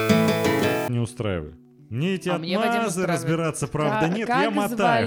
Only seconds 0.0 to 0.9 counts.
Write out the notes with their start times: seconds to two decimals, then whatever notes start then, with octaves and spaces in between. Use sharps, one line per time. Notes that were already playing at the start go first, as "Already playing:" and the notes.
Already playing: A2
0.09 E3 A3
0.28 E3 A4
0.44 C#3 E4
0.62 B2 A4